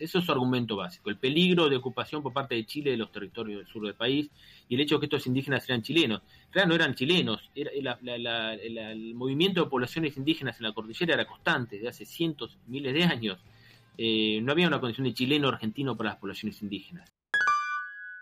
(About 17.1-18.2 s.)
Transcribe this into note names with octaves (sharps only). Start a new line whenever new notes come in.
G#6
F#6
D6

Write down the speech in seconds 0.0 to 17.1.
Eso es su argumento básico, el peligro de ocupación por parte de Chile de los territorios del sur del país y el hecho de que estos indígenas eran chilenos. Claro, no eran chilenos, era, el movimiento de poblaciones indígenas en la cordillera era constante desde hace cientos, miles de años eh, no había una condición de chileno o argentino para las poblaciones indígenas.